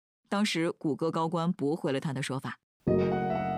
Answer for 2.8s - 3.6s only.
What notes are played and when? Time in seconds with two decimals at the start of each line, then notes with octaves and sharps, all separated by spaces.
2.87 F#1 F#2 C#3 F#3 A3 D#5
3.12 F#5
3.30 E5
3.35 F#5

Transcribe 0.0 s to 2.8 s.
当时，谷歌高官驳回了他的说法。